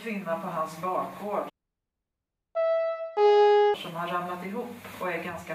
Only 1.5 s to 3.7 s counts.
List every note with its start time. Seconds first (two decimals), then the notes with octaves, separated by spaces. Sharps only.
2.55 E5
3.17 G#4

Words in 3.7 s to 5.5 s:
som har ramlat ihop och är ganska